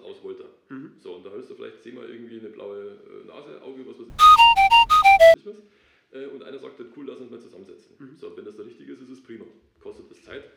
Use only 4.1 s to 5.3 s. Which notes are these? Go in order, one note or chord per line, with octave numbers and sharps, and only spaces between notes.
D#6
A#5
G5
A#5
D#6
G5
E5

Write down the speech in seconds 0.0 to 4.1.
aus, Volta? Mhm. So, und da hörst du vielleicht zehnmal irgendwie eine blaue äh, Nase, Auge, was weiß